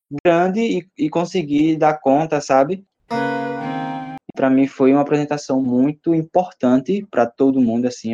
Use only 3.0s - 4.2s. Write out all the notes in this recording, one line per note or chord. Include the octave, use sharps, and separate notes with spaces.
C#3 A#3 B4
D#3 C4 G5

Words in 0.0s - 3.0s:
grande e, e conseguir dar conta, sabe?